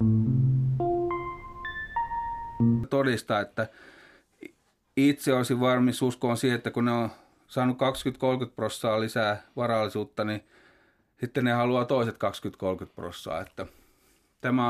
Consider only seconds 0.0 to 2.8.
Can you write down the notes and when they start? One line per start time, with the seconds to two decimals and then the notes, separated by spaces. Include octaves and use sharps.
0.01 A2
0.27 C3
0.80 F4
1.11 C6
1.65 A6
1.96 A#5
2.60 A#2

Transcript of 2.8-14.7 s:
todistaa, että itse olisin varmis uskoon siihen, että kun ne on saanut 20-30 prosenttia lisää varallisuutta, niin sitten ne haluaa toiset 20-30 prosenttia. Että tämä